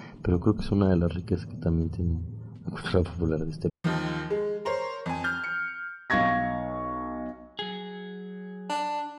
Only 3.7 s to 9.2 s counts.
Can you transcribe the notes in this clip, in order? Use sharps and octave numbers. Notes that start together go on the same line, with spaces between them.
D#2 D#3 F3
G#3
A#4 C5 C#5
F2 G#5
F6 G6
C#7
B1 F5 C#6 G#6 A#6
F#3 G#4
D4